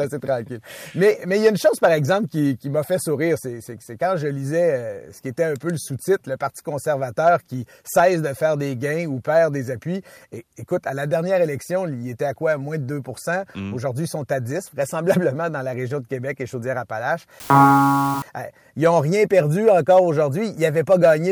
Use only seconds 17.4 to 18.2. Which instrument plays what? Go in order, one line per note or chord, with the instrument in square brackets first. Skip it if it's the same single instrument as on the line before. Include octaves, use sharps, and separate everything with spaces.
[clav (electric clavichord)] C#3